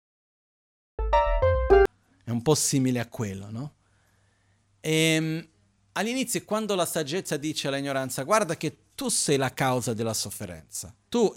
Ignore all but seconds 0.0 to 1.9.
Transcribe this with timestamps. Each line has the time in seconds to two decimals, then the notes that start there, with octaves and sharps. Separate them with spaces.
0.99 G#1 A4
1.13 D5 E5 A#5
1.26 E1
1.42 F2 C5
1.55 B1
1.70 A1 G4 G#4 F5